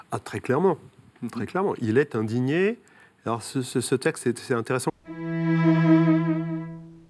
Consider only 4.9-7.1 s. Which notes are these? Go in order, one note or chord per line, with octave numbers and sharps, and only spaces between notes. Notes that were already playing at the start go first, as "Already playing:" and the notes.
E3 E4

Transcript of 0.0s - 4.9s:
Ah, Très clairement. Très clairement. Il est indigné. Alors, ce, ce texte, c'est intéressant